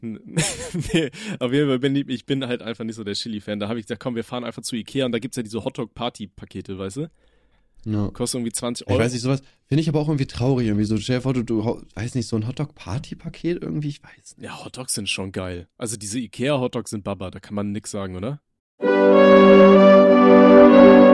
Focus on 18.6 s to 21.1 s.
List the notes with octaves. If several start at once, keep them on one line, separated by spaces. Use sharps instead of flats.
G3 B3 D4 B4
C#5
D5
G3 B3 D4 D5
C#5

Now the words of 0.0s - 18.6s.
nee, auf jeden Fall bin ich, ich bin halt einfach nicht so der Chili-Fan. Da habe ich gesagt, komm, wir fahren einfach zu Ikea und da gibt's ja diese Hotdog-Party-Pakete, weißt du? Ja. Kostet irgendwie 20 Ich Euro. weiß nicht, sowas finde ich aber auch irgendwie traurig. Irgendwie so, stell dir vor, du, du weiß nicht, so ein Hotdog-Party-Paket irgendwie, ich weiß nicht. Ja, Hotdogs sind schon geil. Also diese Ikea-Hotdogs sind Baba, da kann man nix sagen, oder?